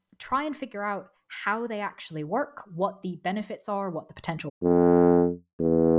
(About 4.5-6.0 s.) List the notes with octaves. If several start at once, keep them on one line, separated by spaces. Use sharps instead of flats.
F2
E2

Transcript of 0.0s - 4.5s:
try and figure out how they actually work, what the benefits are, what the potential